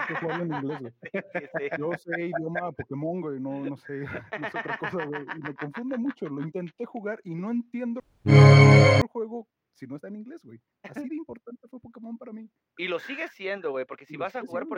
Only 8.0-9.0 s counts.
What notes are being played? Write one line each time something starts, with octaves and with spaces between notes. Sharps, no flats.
G#2 C#3 C6 C#7